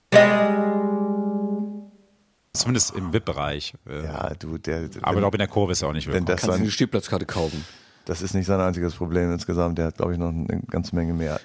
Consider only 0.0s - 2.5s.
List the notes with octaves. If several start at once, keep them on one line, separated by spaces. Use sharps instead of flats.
G3 G#3 D#5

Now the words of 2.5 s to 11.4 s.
zumindest im VIP-Bereich. Ja, du, der. Aber ich glaube in der Kurve ist er auch nicht willkommen. Wenn das Kannst du eine Stehplatzkarte kaufen. Das ist nicht sein einziges Problem insgesamt. Der hat, glaube ich, noch eine ganze Menge mehr.